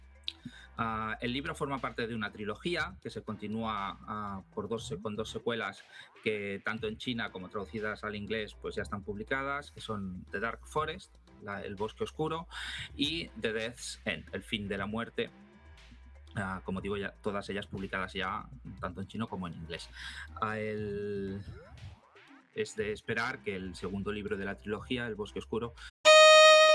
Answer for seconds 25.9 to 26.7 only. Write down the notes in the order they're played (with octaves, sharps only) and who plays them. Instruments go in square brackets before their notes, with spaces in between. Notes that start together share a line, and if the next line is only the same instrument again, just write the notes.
[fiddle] D#5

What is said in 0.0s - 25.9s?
Ah, el libro forma parte de una trilogía que se continúa ah, por dos, con dos secuelas que tanto en China como traducidas al inglés pues ya están publicadas, que son The Dark Forest, El Bosque Oscuro, y The Death's End, El Fin de la Muerte, ah, como digo, ya, todas ellas publicadas ya tanto en chino como en inglés. el, es de esperar que el segundo libro de la trilogía, El Bosque Oscuro,